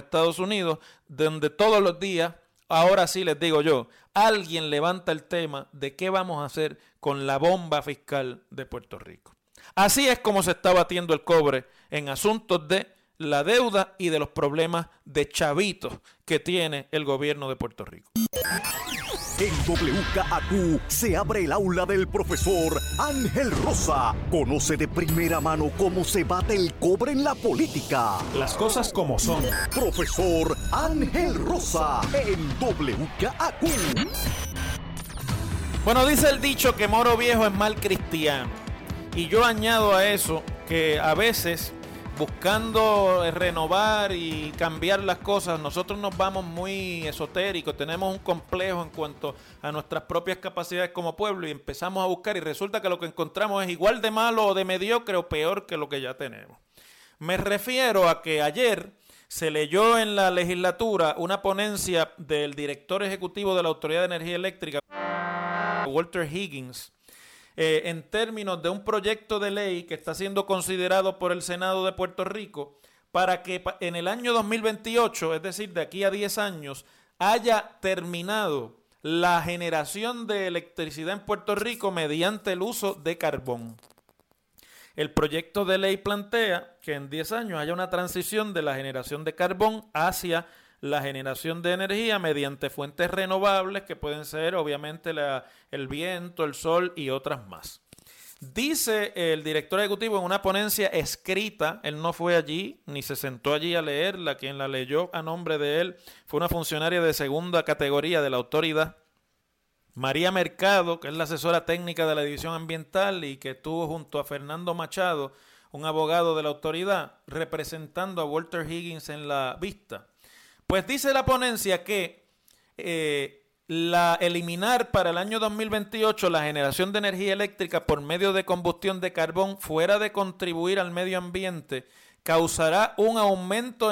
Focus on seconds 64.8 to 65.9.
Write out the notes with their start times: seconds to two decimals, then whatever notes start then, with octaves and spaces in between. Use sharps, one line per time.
64.90 G2 F3 D4
65.51 G#3 G#4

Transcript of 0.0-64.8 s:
Estados Unidos, donde todos los días Ahora sí les digo yo, alguien levanta el tema de qué vamos a hacer con la bomba fiscal de Puerto Rico. Así es como se está batiendo el cobre en asuntos de la deuda y de los problemas de chavitos que tiene el gobierno de Puerto Rico. En WKAQ se abre el aula del profesor Ángel Rosa. Conoce de primera mano cómo se bate el cobre en la política. Las cosas como son. Profesor Ángel Rosa en WKAQ. Bueno, dice el dicho que moro viejo es mal cristiano. Y yo añado a eso que a veces buscando renovar y cambiar las cosas, nosotros nos vamos muy esotéricos, tenemos un complejo en cuanto a nuestras propias capacidades como pueblo y empezamos a buscar y resulta que lo que encontramos es igual de malo o de mediocre o peor que lo que ya tenemos. Me refiero a que ayer se leyó en la legislatura una ponencia del director ejecutivo de la Autoridad de Energía Eléctrica,